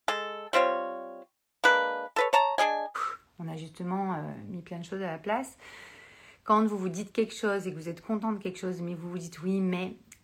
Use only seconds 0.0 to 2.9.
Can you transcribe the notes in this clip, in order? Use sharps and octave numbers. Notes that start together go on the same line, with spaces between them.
G#3 A4
G3 C4 F4 C#5
G#3 A#3 D4 B4
A4 B4 C#5
C#5 A5 A#5
D4 G#4 D#5 G#5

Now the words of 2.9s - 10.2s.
on a justement mis plein de choses à la place. Quand vous vous dites quelque chose et que vous êtes content de quelque chose, mais vous vous dites oui, mais